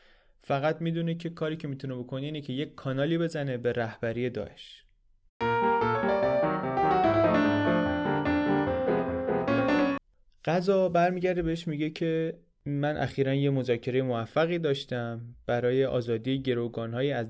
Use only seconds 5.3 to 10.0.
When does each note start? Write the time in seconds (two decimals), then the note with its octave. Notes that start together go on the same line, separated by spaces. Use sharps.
5.41 A#2 A#4
5.62 G3 A#3
5.81 A#2 A4
5.95 C#5
6.02 G3 A#3
6.09 D5
6.22 C3 D5
6.43 D#3 F#3
6.63 C3
6.77 G4
6.83 D#3 F#3
6.91 F#4
7.04 G#2 E4
7.14 E4
7.24 F3 A3 D#4
7.34 D4
7.44 G#2
7.65 F3 A3
7.86 F2
8.05 D3 G3 A#3
8.25 F2 D4
8.46 D3 G3 A#3
8.66 F2 C4
8.86 C3 F3 G#3 B3
9.08 F2
9.27 C3 F3 G#3 B3
9.48 A#2 C#4
9.58 C4
9.68 F#3 B3 D4
9.79 C#4